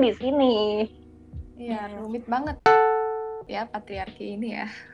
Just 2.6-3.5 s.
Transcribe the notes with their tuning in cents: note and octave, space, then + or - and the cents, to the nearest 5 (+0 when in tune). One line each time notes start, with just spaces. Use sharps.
A4 +0 F#5 +0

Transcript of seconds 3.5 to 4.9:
ya patriarki ini ya.